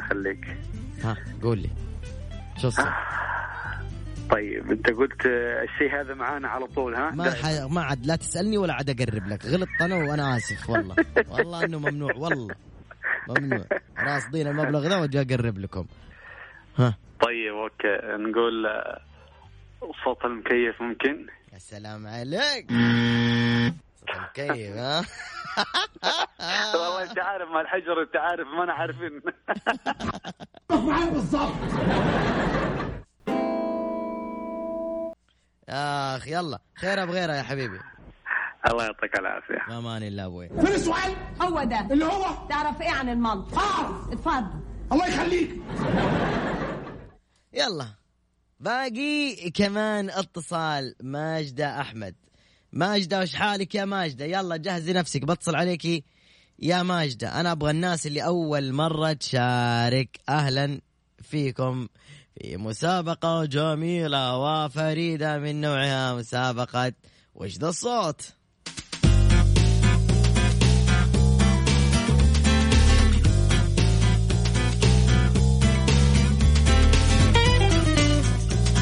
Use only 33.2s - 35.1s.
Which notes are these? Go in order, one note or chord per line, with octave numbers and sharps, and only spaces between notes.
G#3 A#3 C4 C#4 D#4 E4